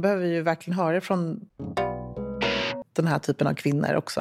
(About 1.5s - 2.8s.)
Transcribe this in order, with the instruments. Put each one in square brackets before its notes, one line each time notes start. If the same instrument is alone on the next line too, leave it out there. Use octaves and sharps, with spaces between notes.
[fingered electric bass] F2 G#2 C#3
[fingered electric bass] B1 [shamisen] G3 B3 F4
[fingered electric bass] C2 G#3 [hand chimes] B4
[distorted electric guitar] D2 B2 [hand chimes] B3 C#5 A#5 [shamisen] E4 A#4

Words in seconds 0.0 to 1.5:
behöver ju verkligen höra från